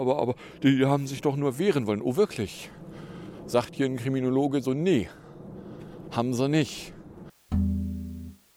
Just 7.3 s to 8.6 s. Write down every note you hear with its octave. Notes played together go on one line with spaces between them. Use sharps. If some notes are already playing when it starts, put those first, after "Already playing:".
E2 G3